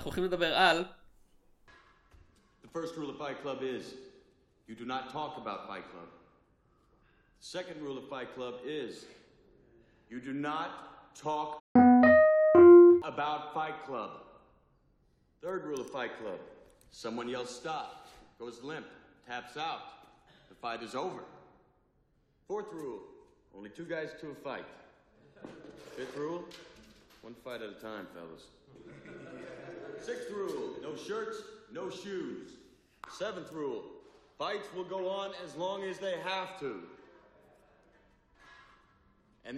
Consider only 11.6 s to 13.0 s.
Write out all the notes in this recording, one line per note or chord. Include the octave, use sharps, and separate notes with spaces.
B3
D#5
F4